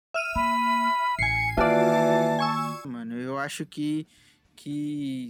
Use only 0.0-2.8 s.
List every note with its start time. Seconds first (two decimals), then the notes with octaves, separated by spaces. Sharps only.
0.14 E5 F6 D#7
0.36 A#3 B5
1.19 A1 G#5 C7 C#7
1.57 D#3 E3 A#3 F4 F#4 D5 A5
2.39 G#5 C#6 E6